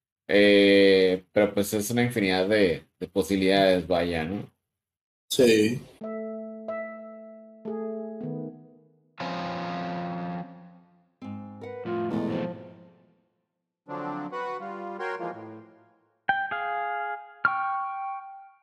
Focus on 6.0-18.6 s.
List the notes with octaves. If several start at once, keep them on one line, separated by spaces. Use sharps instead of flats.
A3 E5
E5
A3 G#4
D#3 B3
F3 C4 C#4 B4
G#2 C4
A#4 B4 F#5
F2 A2 F4
E2 B2 G#3 A3
G#2 F3 F#3 C4
D3 F3 F#3 C4 D4
F#4 B4 F#5
G3 F4
F#4 A#4 C#5 G5 C6
E3 F3 G#3 A#3 F4
A2
G5
G#4 F5
G5 C#6 F6